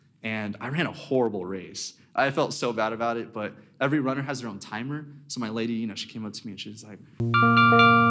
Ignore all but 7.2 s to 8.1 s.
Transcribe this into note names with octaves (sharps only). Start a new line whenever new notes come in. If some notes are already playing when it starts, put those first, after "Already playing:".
Already playing: A#2
D6 F6
A#3
D6 F6
A#3
D6 F6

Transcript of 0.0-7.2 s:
And I ran a horrible race. I felt so bad about it, but every runner has their own timer. So my lady, you know, she came up to me and she was like,